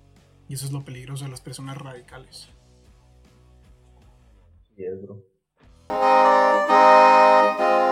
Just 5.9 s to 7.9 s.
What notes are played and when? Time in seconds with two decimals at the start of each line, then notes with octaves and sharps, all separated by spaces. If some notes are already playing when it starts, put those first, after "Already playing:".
Already playing: G#3 C4 D#4
6.02 D#5
6.24 D5
6.68 G#3 C4 D#4 D#5
7.58 G#3 C4 F4 D#5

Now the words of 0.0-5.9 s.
Y eso es lo peligroso de las personas radicales. Sí, es, bro.